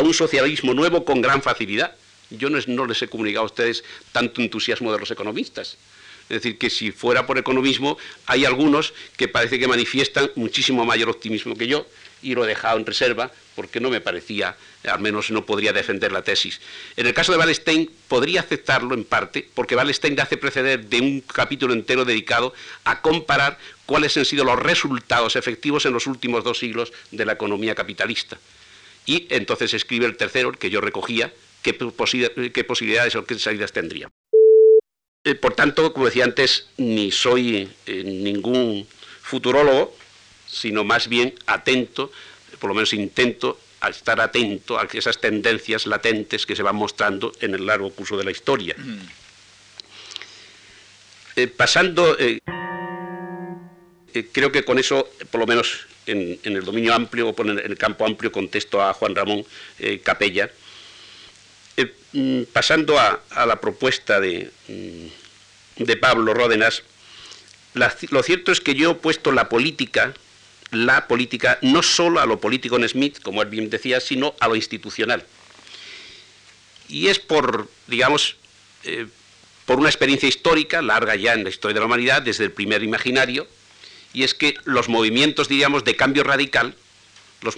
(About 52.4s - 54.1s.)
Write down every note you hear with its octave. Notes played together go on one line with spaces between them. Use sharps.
F3 F#3 D5 A#5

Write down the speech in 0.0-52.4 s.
un socialismo nuevo con gran facilidad. Yo no les he comunicado a ustedes tanto entusiasmo de los economistas. Es decir, que si fuera por economismo, hay algunos que parece que manifiestan muchísimo mayor optimismo que yo, y lo he dejado en reserva porque no me parecía, al menos no podría defender la tesis. En el caso de Wallenstein podría aceptarlo en parte porque Wallenstein hace preceder de un capítulo entero dedicado a comparar cuáles han sido los resultados efectivos en los últimos dos siglos de la economía capitalista. Y entonces escribe el tercero, el que yo recogía, qué, posibilidades o qué salidas tendría. Eh, por tanto, como decía antes, ni soy eh, ningún futurólogo, sino más bien atento, por lo menos intento a estar atento a esas tendencias latentes que se van mostrando en el largo curso de la historia. Mm. Eh, pasando,